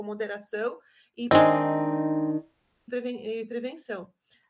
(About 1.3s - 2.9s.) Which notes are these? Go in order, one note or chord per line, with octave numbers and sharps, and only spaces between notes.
D#3 G#3 C4 D4 D#4 D#5